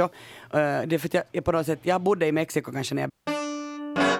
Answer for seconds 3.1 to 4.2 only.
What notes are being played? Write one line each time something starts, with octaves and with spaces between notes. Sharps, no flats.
D4
F#2 C#3 B3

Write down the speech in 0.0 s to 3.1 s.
Eh, det är för att jag, jag på något sätt, jag bodde i Mexiko kanske när jag